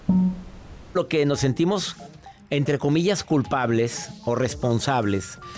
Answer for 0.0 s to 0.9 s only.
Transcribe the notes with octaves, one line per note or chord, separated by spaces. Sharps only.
F#3